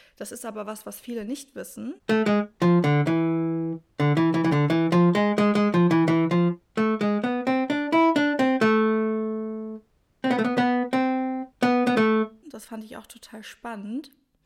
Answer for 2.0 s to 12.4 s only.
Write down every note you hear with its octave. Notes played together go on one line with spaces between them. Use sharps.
A3
G#3
F3
D3
E3
D3
E3
E3
E3
D3
E3
F3
G#3
G#3
G#3
F3
E3
E3
F3
A3
G#3
B3
C4
D4
E4
D4
C4
A3
C4
B3
A3
B3
B3
C4
B3
B3
A3